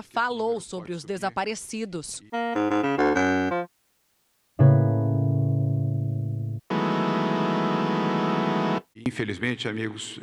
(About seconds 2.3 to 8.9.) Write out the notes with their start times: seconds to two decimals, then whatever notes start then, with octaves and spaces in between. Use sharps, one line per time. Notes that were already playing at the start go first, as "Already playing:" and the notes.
2.33 A#3
2.55 G#2
2.70 G#2
2.83 C#3
2.98 D2
3.15 F#2
3.51 F3
4.59 A2 C#3 A#3 B4 G#6
6.70 D#3 E3 F#3 G#3 A3 B3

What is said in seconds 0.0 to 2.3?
falou sobre os desaparecidos.